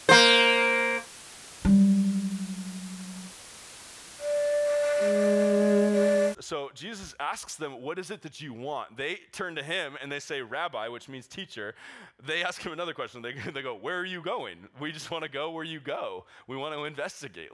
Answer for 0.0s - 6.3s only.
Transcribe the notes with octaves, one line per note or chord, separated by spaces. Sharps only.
A#3 C5
F#3 G3
D5
G#3
D5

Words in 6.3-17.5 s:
So Jesus asks them, What is it that you want? They turn to him and they say, Rabbi, which means teacher. They ask him another question. They, they go, Where are you going? We just want to go where you go. We want to investigate.